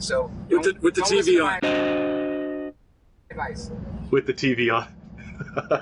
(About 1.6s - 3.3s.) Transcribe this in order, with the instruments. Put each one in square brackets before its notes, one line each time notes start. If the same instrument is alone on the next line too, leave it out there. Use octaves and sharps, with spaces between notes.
[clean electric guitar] D4 F#4 C5 D#5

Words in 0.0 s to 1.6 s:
So with the, with the TV on.